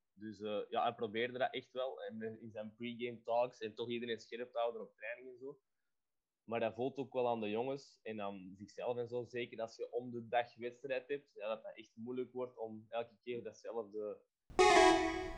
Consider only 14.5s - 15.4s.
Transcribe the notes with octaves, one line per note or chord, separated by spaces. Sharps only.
F#4 G#4
F4
E4 F#4